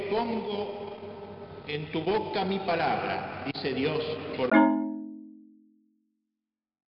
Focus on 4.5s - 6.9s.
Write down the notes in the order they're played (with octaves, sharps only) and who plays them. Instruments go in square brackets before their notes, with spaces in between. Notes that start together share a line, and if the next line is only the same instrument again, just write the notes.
[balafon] A3 C4 D#4 C#5 A#5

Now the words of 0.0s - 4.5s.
pongo en tu boca mi palabra, dice Dios por